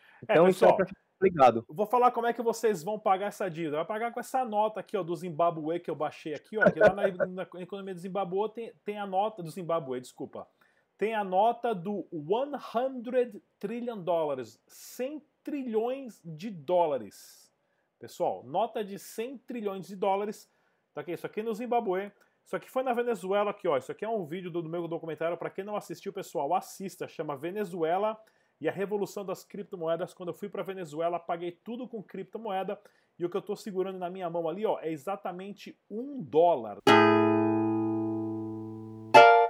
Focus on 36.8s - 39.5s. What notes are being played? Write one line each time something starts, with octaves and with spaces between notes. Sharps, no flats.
A2 G#4
A#4 D5 F5 A5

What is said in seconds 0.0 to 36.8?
É, então, é, pessoal, isso é Obrigado. Vou falar como é que vocês vão pagar essa dívida. Vai pagar com essa nota aqui, ó, do Zimbabwe que eu baixei aqui, ó. Que lá na, na economia do Zimbabwe tem, tem a nota do Zimbabwe, desculpa tem a nota do 100 trillion dólares, 100 trilhões de dólares. Pessoal, nota de 100 trilhões de dólares. Tá aqui, isso aqui no Zimbabue. Isso aqui foi na Venezuela aqui, ó. Isso aqui é um vídeo do, do meu documentário. Para quem não assistiu, pessoal, assista. Chama Venezuela e a revolução das criptomoedas. Quando eu fui para Venezuela, paguei tudo com criptomoeda. E o que eu estou segurando na minha mão ali, ó, é exatamente um dólar.